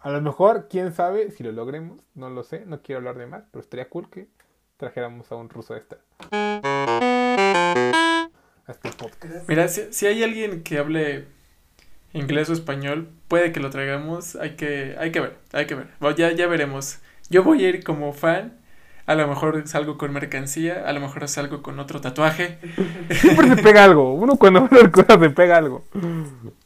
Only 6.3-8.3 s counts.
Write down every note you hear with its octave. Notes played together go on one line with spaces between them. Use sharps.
G#3
C#3
A#2
B3
G3
F3
B2
E4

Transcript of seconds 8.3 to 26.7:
este podcast. Mira, si, hay alguien que hable inglés o español, puede que lo traigamos, hay que, hay que ver, hay que ver, ya, ya veremos. Yo voy a ir como fan, a lo mejor salgo con mercancía, a lo mejor salgo con otro tatuaje. Siempre se pega algo, uno cuando ve las cosas se pega algo.